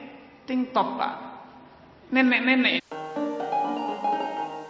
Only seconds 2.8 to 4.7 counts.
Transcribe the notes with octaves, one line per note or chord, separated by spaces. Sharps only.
D#3
A#3 D4
D#3 F#5
G#5
A#3 D4 B5
A#5
G#3 A#5
G#5
D#4
A#5
D#3